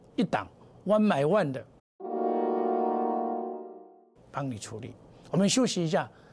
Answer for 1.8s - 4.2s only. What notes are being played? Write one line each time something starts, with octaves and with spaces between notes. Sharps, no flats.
G3 A3 A#3 D#4 F4 F#4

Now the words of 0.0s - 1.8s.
一档万买万的